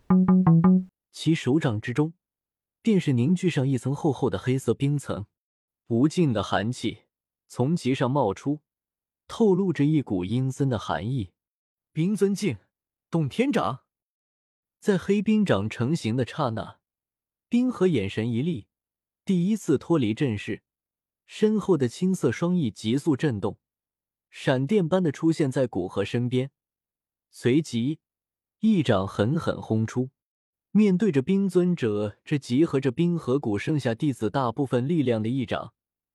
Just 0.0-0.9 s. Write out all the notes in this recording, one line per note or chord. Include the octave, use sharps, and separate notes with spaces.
F#3
F#3
E3
F#3